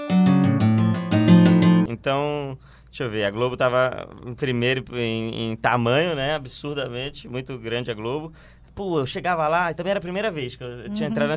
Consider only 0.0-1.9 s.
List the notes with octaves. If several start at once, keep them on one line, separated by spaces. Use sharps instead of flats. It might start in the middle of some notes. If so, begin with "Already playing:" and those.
Already playing: D4
F#3
C#3
A2
A2
F3
A2
A2 D#4
F3
A2
F3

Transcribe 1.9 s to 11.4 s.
Então, deixa eu ver, a Globo tava em primeiro em, em tamanho, né? Absurdamente, muito grande a Globo. Pô, eu chegava lá, e também era a primeira vez que eu tinha entrado na